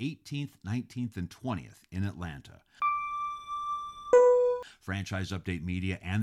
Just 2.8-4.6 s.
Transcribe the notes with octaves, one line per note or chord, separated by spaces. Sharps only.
D6
B4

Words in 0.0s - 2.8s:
18th, 19th, and 20th in Atlanta.